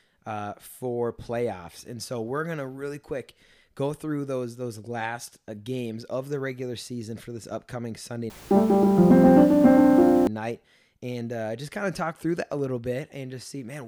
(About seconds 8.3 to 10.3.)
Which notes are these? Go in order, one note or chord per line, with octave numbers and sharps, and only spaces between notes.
G3
A3
G3
G3
F3
C4
C4
D4
D4
C4
D4
F4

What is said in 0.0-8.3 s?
uh, for playoffs. And so we're gonna really quick go through those those last uh, games of the regular season for this upcoming Sunday